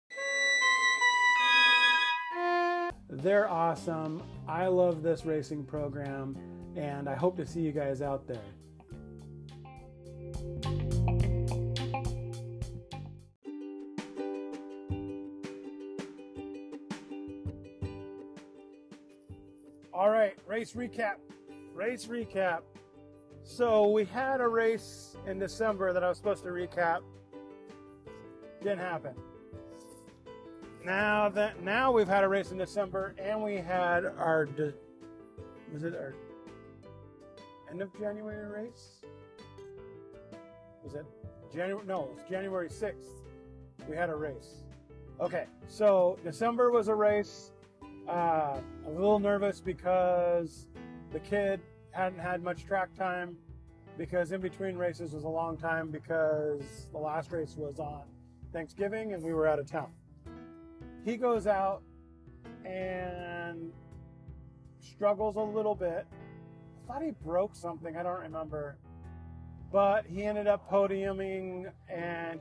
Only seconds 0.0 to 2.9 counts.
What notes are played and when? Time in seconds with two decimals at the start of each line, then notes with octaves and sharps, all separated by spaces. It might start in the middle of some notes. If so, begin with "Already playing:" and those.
0.17 C#5 B6
0.61 C6
1.01 B5
1.39 D#6 G#6
2.34 F4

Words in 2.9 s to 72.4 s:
They're awesome. I love this racing program and I hope to see you guys out there. All right, race recap. Race recap. So we had a race in December that I was supposed to recap. Didn't happen. Now that now we've had a race in December and we had our was it our end of January race? Was it January? No, it was January sixth. We had a race. Okay, so December was a race. Uh, a little nervous because the kid hadn't had much track time because in between races was a long time because the last race was on Thanksgiving and we were out of town. He goes out and struggles a little bit. I thought he broke something, I don't remember. But he ended up podiuming and